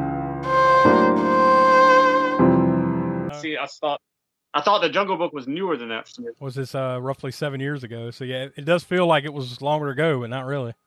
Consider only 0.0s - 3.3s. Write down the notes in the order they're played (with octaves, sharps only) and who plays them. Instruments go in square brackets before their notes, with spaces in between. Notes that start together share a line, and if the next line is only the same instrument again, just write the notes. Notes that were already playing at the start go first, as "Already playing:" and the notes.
Already playing: [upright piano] C#2 C#3 E3
[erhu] C5
[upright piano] A2 F#3 A#3 D4
[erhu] C5
[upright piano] F2 C3 E3 G3 C4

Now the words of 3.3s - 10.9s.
it's, see, I thought, I thought the Jungle Book was newer than that. For some reason. was this uh, roughly seven years ago. So yeah, it does feel like it was longer ago, but not really.